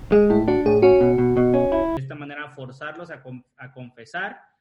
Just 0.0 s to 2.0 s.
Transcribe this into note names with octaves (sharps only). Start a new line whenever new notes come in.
G#3 G#4
A2 E4
D4 F#4
A2 G#4
C#4 F#4
B2
B2
B2
C#4
E4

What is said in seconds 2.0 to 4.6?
esta manera forzarlos a, a confesar